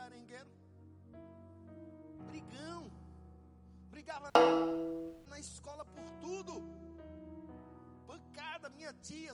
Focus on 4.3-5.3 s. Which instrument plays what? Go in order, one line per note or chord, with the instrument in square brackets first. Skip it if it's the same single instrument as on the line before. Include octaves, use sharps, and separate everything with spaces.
[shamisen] E3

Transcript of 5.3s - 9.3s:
na escola por tudo. Pancada, minha tia